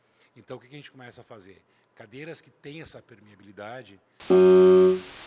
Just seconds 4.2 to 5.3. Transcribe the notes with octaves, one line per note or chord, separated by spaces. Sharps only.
F#2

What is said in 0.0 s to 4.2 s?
Então, o que a gente começa a fazer? Cadeiras que têm essa permeabilidade,